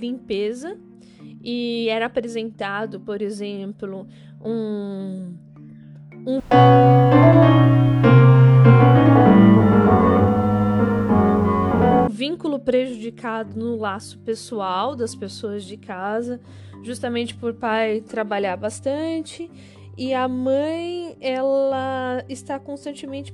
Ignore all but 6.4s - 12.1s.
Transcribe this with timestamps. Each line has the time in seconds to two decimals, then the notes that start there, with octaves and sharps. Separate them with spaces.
6.51 B2 B3 C#4
6.81 C3
7.11 B2 C4 D4
7.22 D4 E4
7.33 D4 E4
7.42 C#4 D#4
8.03 C3 A#3 C4
8.64 B2 A#3 C4
8.80 B3 C#4
8.95 A#2 C#4 D#4
9.06 C#4 D#4
9.15 A3 B3
9.26 A2 G3 A3
9.56 G#2 G3 A3
9.72 G#3 A#3
9.87 F#2 A3 B3
10.02 A3 B3
10.18 G#2
10.79 A#3 C4
11.09 F#2 G#3 A#3
11.41 F#2
11.71 F2 G#3 A#3
11.81 A3 B3
11.91 B3 C#4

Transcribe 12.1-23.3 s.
vínculo prejudicado no laço pessoal das pessoas de casa, justamente por pai trabalhar bastante e a mãe ela está constantemente